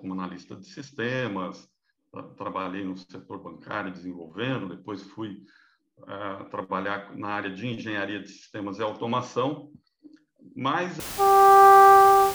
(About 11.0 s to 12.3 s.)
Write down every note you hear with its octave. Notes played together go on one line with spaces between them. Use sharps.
G4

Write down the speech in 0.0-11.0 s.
como analista de sistemas, trabalhei no setor bancário desenvolvendo, depois fui uh, trabalhar na área de engenharia de sistemas e automação, mas